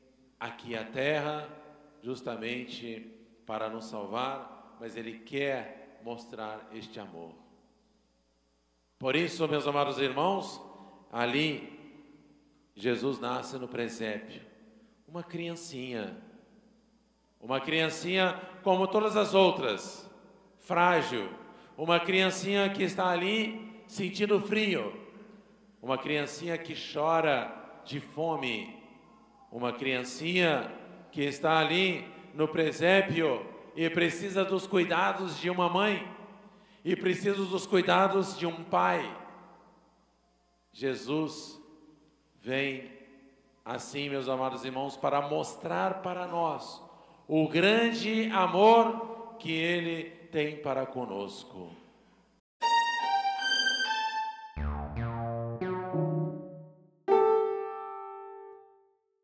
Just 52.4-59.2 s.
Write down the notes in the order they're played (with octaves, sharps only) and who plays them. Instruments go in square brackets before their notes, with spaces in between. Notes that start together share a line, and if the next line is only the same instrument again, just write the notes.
[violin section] A#5
G5
G6
A5
[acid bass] D2
A#2
[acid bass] F#3 [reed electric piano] F#4
[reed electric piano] D#3 D4 F4
[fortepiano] G4 A4